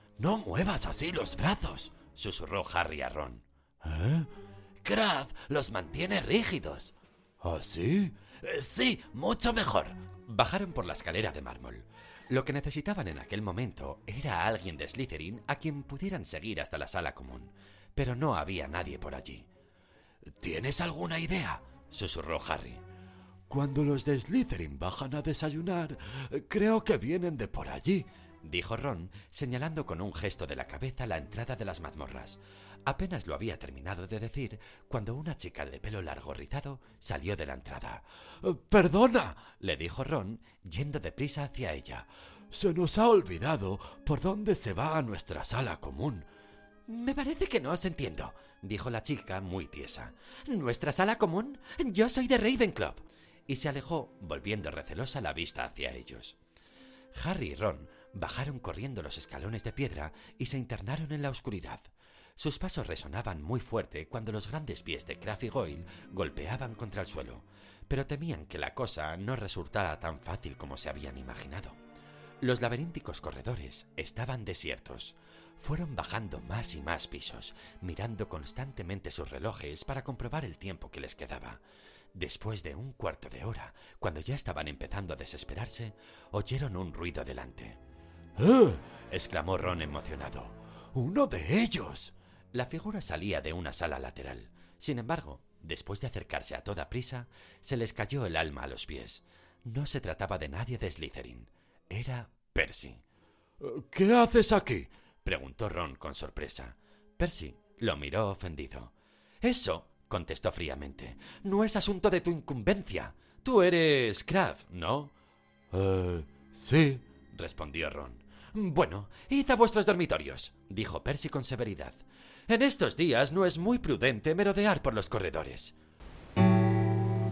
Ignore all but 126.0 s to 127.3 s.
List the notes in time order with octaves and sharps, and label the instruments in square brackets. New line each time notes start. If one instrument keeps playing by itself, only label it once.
[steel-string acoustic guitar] A2 F#3 E4 G4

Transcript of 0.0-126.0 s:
No muevas así los brazos, susurró Harry a Ron. ¿Eh? Crab los mantiene rígidos. ¿Ah, eh, sí, mucho mejor. Bajaron por la escalera de mármol. Lo que necesitaban en aquel momento era alguien de Slytherin a quien pudieran seguir hasta la sala común, pero no había nadie por allí. ¿Tienes alguna idea? susurró Harry. Cuando los de Slytherin bajan a desayunar, creo que vienen de por allí, dijo Ron, señalando con un gesto de la cabeza la entrada de las mazmorras. Apenas lo había terminado de decir cuando una chica de pelo largo rizado salió de la entrada. Perdona, le dijo Ron, yendo deprisa hacia ella. Se nos ha olvidado por dónde se va a nuestra sala común. Me parece que no os entiendo, dijo la chica muy tiesa. ¿Nuestra sala común? Yo soy de Ravenclaw y se alejó, volviendo recelosa la vista hacia ellos. Harry y Ron bajaron corriendo los escalones de piedra y se internaron en la oscuridad. Sus pasos resonaban muy fuerte cuando los grandes pies de Crafty Goyle golpeaban contra el suelo, pero temían que la cosa no resultara tan fácil como se habían imaginado. Los laberínticos corredores estaban desiertos. Fueron bajando más y más pisos, mirando constantemente sus relojes para comprobar el tiempo que les quedaba. Después de un cuarto de hora, cuando ya estaban empezando a desesperarse, oyeron un ruido delante. ¡Eh! exclamó Ron emocionado. ¡Uno de ellos! La figura salía de una sala lateral. Sin embargo, después de acercarse a toda prisa, se les cayó el alma a los pies. No se trataba de nadie de Slytherin. Era Percy. ¿Qué haces aquí? preguntó Ron con sorpresa. Percy lo miró ofendido. Eso, contestó fríamente, no es asunto de tu incumbencia. Tú eres Kraft, ¿no? Eh, sí, respondió Ron. Bueno, id a vuestros dormitorios, dijo Percy con severidad. En estos días no es muy prudente merodear por los corredores.